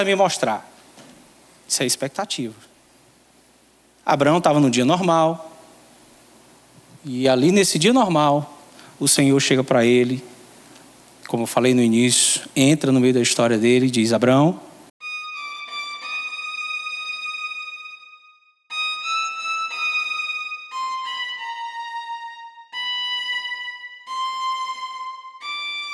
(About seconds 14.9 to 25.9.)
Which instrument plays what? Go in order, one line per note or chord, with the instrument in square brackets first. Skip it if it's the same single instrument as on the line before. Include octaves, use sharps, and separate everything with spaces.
[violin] D#6
D6
D6
D#6
D#6
E6
E6
D#6
C6
B5
A#5
B5
C6
D6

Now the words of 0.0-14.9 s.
me mostrar. Isso é expectativa. Abraão estava no dia normal, e ali nesse dia normal, o Senhor chega para ele, como eu falei no início, entra no meio da história dele e diz: Abraão,